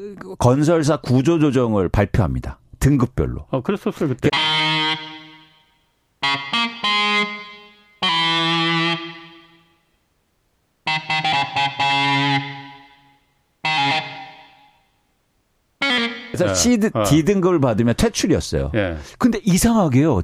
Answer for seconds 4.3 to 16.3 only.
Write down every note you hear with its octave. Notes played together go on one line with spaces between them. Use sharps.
C#3
D#3
C#3
A#3
G#3
F#3
E3
D#3
D#3
D#3
C#3
C#3
C#3
D#3
C#3
D#3
C#4
B3
A#3